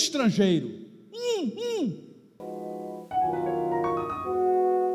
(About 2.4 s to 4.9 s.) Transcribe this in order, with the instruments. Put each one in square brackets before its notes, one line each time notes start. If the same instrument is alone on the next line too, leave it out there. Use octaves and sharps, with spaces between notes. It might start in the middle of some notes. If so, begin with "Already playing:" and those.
Already playing: [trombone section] F3 G#3 D#4 F#4 B4
[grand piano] F#5
[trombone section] D#3 F#3 B3 F4 A#4 [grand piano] G#5
[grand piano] B4
C#5
A#5
C#6
D#6
D#6
[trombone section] G#3 B3 F#4 B4